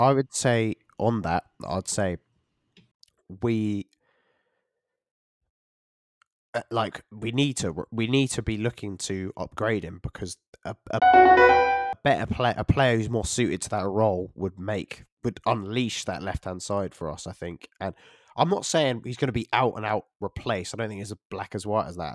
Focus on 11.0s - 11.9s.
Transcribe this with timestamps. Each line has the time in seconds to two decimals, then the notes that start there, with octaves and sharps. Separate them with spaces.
11.02 F#5
11.13 F#4
11.25 F#4
11.37 B4
11.49 G5